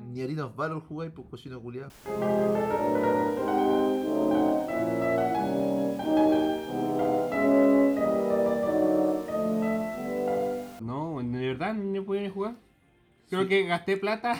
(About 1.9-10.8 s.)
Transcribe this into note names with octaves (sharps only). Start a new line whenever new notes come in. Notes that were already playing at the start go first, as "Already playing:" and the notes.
C3 F3 G#3 G#4
G4
G#4
A4
A2 F#3 B3 D4 A#4
B4
A#4
G#3 C4 D#4 G4 C5
F#5
G5
G5
C#3 F#3 A3 C4 D#4
G5
F#5
A#2 F3 A#3 C#4 E4 E5
E5
F#5
C3 D#3 G3 A#3 C#4 G#5
F#3 A#3 D#4 G4 G5
G#5
G5
C3 E3 G#3 B3 D#4
F5
B2 G#3 C#4 E5
E3 G3 A#3 D#5
D5
D5
D3 F#3 A#3 D#4 D5
D3 F3 A3 D#5
E5
D3 G3 B3
F5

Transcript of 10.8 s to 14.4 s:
No, de verdad, no podía ni jugar. Creo Sí. que gasté plata.